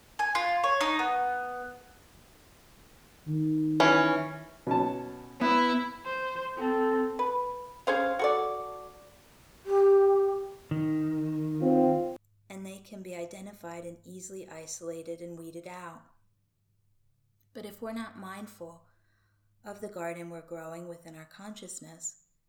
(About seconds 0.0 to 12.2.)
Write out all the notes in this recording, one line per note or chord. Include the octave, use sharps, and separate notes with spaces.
G#5
F4
C#5
D#4
B3
D#3
E3 C#4
B2 C#4 A5
B3 E4 E5
C5
C4 A4
B4
C#4 G#4 C5 F5
F#4 A4 D5
G4
D#3
C4 F4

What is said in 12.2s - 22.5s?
and they can be identified and easily isolated and weeded out. But if we're not mindful of the garden we're growing within our consciousness,